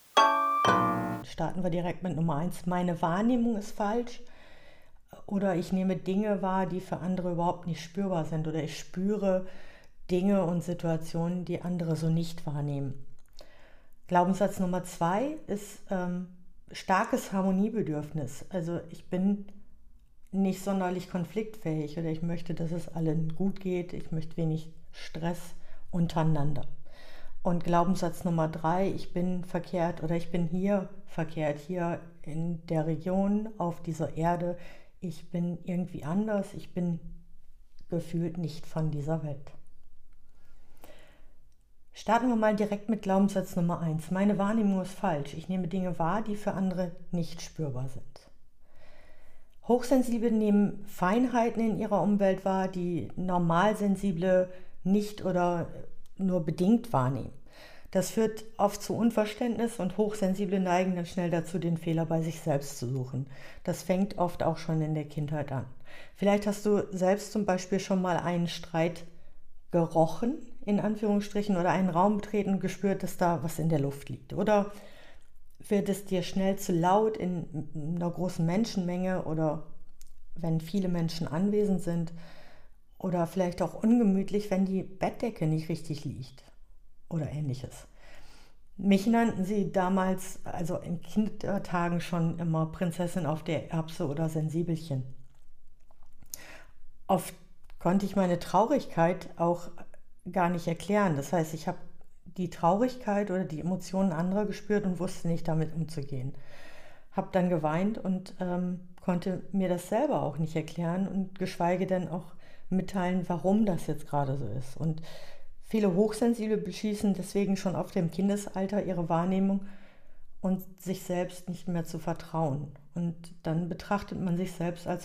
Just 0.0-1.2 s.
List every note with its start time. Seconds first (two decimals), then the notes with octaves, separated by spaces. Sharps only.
0.17 C#4 E4 A5 C#6 D6 G6
0.65 B1 A#2 A#3 B4 C6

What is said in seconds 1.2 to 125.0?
Starten wir direkt mit Nummer eins. Meine Wahrnehmung ist falsch oder ich nehme Dinge wahr, die für andere überhaupt nicht spürbar sind oder ich spüre Dinge und Situationen, die andere so nicht wahrnehmen. Glaubenssatz Nummer zwei ist ähm, starkes Harmoniebedürfnis. Also ich bin nicht sonderlich konfliktfähig oder ich möchte, dass es allen gut geht. Ich möchte wenig Stress untereinander. Und Glaubenssatz Nummer drei, ich bin verkehrt oder ich bin hier verkehrt, hier in der Region, auf dieser Erde. Ich bin irgendwie anders, ich bin gefühlt nicht von dieser Welt. Starten wir mal direkt mit Glaubenssatz Nummer 1. Meine Wahrnehmung ist falsch. Ich nehme Dinge wahr, die für andere nicht spürbar sind. Hochsensible nehmen Feinheiten in ihrer Umwelt wahr, die Normalsensible nicht oder nur bedingt wahrnehmen. Das führt oft zu Unverständnis und Hochsensible neigen dann schnell dazu, den Fehler bei sich selbst zu suchen. Das fängt oft auch schon in der Kindheit an. Vielleicht hast du selbst zum Beispiel schon mal einen Streit gerochen, in Anführungsstrichen, oder einen Raum betreten gespürt, dass da was in der Luft liegt. Oder wird es dir schnell zu laut in einer großen Menschenmenge oder wenn viele Menschen anwesend sind oder vielleicht auch ungemütlich, wenn die Bettdecke nicht richtig liegt oder ähnliches. Mich nannten sie damals, also in Kindertagen schon immer Prinzessin auf der Erbse oder Sensibelchen. Oft konnte ich meine Traurigkeit auch gar nicht erklären. Das heißt, ich habe die Traurigkeit oder die Emotionen anderer gespürt und wusste nicht damit umzugehen. Habe dann geweint und ähm, konnte mir das selber auch nicht erklären und geschweige denn auch mitteilen, warum das jetzt gerade so ist. Und viele Hochsensible beschließen deswegen schon auf dem Kindesalter ihre Wahrnehmung und sich selbst nicht mehr zu vertrauen. Und dann betrachtet man sich selbst als